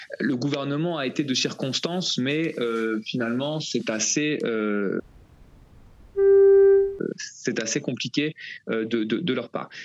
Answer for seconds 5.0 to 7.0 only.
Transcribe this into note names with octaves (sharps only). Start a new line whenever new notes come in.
G4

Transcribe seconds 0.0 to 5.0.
le gouvernement a été de circonstances, mais finalement, c'est assez,